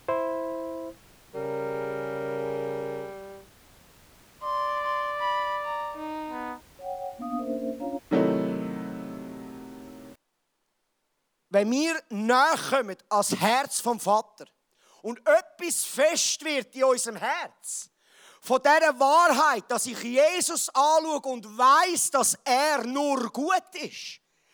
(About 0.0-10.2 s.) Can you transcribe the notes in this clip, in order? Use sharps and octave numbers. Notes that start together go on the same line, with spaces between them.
E4 C5
C#3 G3 G#4 A#4
D5 C6
C6
B5
A#5
D#4
B3
C#5 F#5 G5
A#3 B3 D4 F5 D#6
A#3 C#4 D4 A#4 C5 E5
C#4 D4 F4 C#5 F5 A#5
C3 D#3 F#3 A3 D#4 E4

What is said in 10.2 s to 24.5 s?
wenn wir näher kommen als Herz vom Vater und etwas fest wird in unserem Herz, von dieser Wahrheit, dass ich Jesus anschaue und weiß, dass er nur gut ist.